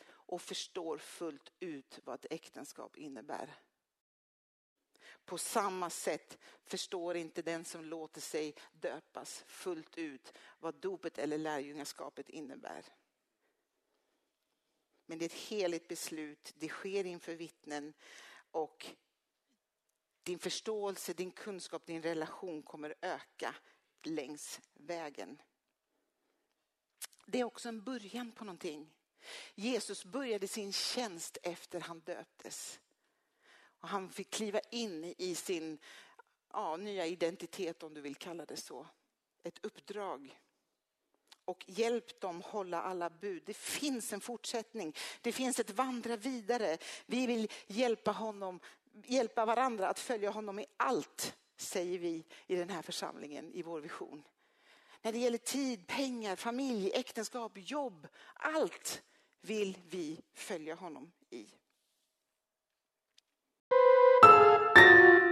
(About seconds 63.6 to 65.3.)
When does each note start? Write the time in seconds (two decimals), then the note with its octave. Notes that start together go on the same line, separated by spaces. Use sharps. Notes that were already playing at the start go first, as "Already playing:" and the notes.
63.71 B4 C5
64.23 G#4 A4 F5 E6
64.76 F4 F#4 A6 A#6